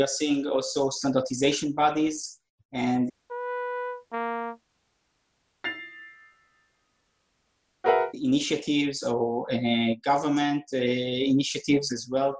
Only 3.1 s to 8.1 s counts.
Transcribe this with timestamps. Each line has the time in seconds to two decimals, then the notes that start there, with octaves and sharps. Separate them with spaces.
3.31 B4
4.13 A#3
5.64 A6 C7 F7
7.84 F#4 G#4 A#4 B4 E5 F#5